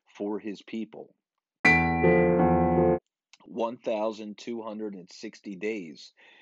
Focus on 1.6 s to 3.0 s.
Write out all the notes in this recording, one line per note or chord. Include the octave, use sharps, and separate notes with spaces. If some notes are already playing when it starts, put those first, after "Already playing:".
E2 B6 D7
D3 F3
E2
D3 F3